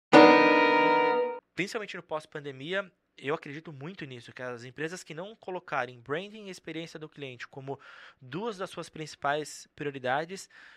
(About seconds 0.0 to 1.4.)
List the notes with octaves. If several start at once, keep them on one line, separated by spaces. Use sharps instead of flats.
B3 D4 D#4 A#4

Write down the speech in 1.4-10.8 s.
principalmente no pós-pandemia, eu acredito muito nisso, que as empresas que não colocarem branding e experiência do cliente como duas das suas principais prioridades